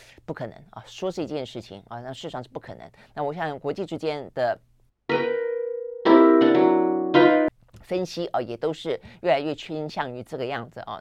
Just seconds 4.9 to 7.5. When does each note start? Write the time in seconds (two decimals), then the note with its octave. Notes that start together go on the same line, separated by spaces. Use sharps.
5.09 A#4 B4 G5
6.05 C4 E4 G4 A#4
6.41 D4 F#5
6.55 F#3
7.14 D#4 F4 B4 G5